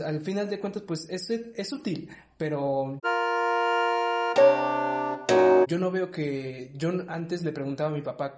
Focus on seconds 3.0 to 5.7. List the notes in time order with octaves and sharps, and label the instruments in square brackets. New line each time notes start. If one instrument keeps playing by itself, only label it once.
[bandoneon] F4 A#4 F6
[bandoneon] C3 D4 [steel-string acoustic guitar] G4 [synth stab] C#5 A#5
[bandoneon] F#2 A#2 D#4 [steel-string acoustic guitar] F#3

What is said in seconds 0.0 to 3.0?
al final de cuentas, pues es, es útil, pero